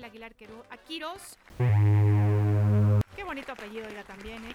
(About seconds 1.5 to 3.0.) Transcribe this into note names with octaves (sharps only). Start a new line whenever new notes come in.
B2
G#2